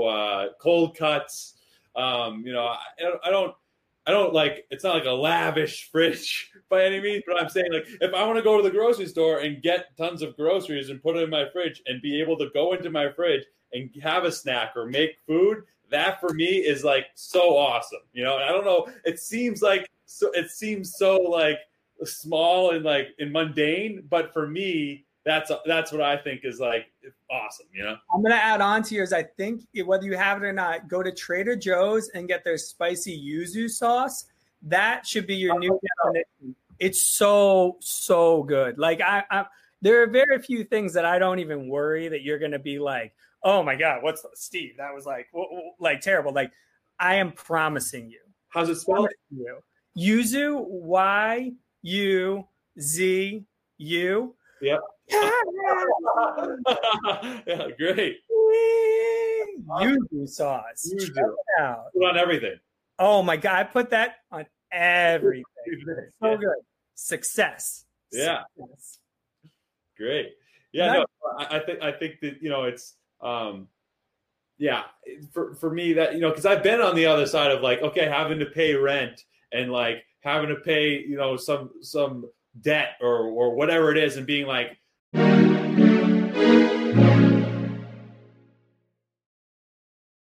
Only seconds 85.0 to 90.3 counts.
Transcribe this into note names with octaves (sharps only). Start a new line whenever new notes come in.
D#3 G3 A#3 D#4 F#4
F#3 A3 D4
A#3 D#4 G#4 B4
A#2 F3 G#3 C#4